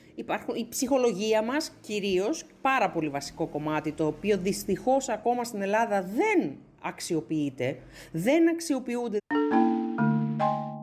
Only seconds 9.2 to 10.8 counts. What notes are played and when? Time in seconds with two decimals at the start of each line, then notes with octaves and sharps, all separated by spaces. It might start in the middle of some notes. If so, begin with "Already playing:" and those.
9.31 D4 A4
9.51 A#3 C#4 E4 G5
9.98 D3 A3
10.40 D#5 G5 G#5 C6